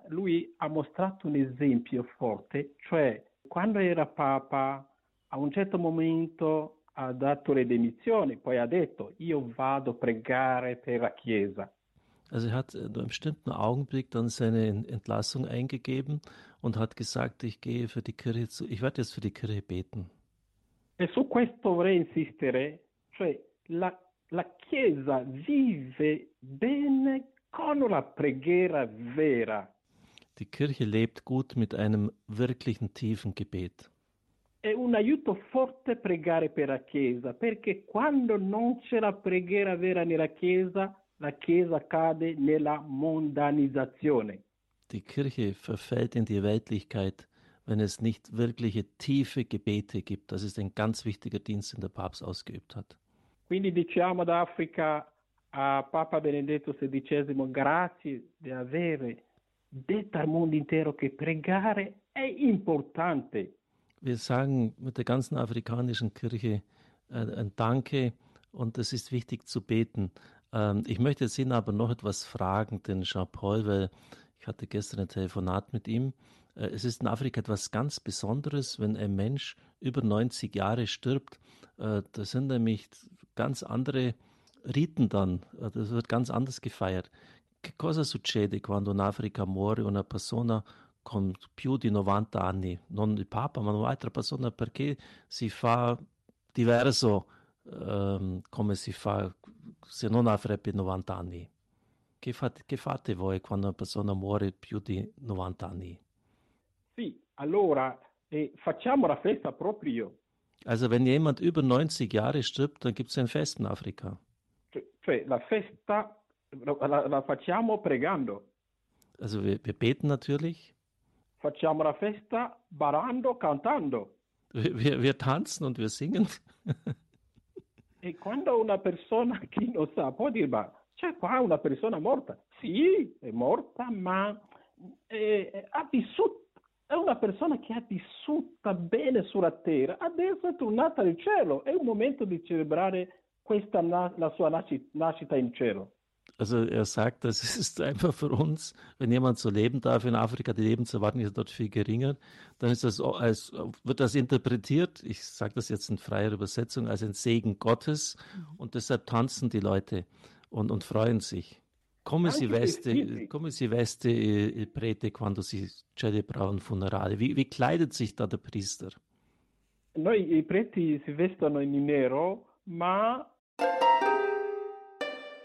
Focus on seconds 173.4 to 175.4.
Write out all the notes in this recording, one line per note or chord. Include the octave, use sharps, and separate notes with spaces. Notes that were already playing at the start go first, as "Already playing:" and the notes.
C5 F5 A5
E5 A#5
G4 G#4
D5